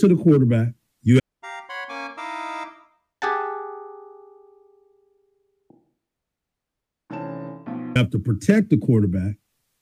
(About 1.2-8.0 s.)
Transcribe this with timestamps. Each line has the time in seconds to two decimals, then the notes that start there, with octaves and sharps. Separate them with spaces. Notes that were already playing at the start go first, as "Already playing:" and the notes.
1.43 G4 F5 A#5
1.69 C#5 F#5 B5 C6
1.89 A#3 C#4 G#5 C#6 D6
2.17 D#4 E4 D#5 F5 D6 E6
3.22 G4 G#4 F#5 A5
7.10 F1 E3 C4 C#4 A5 E7
7.66 B1 B2 F3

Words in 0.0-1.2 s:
to the quarterback, you